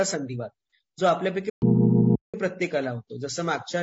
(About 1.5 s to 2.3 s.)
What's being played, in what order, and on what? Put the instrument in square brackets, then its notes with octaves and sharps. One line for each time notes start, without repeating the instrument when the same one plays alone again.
[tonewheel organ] B2 F3 G#3 A#3